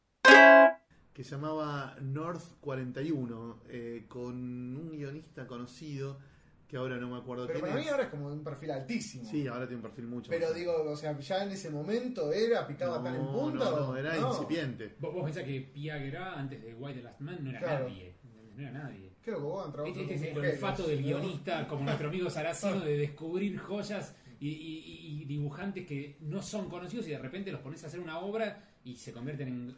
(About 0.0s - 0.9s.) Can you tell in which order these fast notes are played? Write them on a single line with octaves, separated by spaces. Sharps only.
C5 C#4 G#4 E4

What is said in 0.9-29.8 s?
que llamaba North 41 eh, con un guionista conocido, que ahora no me acuerdo Pero quién para mí ahora es como un perfil altísimo. Sí, ahora tiene un perfil mucho Pero más digo, o sea, ya en ese momento era, picaba no, tan en punta. no, o- no, era no. incipiente. Vos, vos pensás que Pia Guerra, antes de White the Last Man, no era Claro. nadie. No era nadie. Qué loco, vos han trabajado Este, este es con el mujeres, olfato del ¿no? guionista, como nuestro amigo Saracino, de descubrir joyas y, y- dibujantes que no son conocidos y de repente los pones a hacer una obra y se convierten en.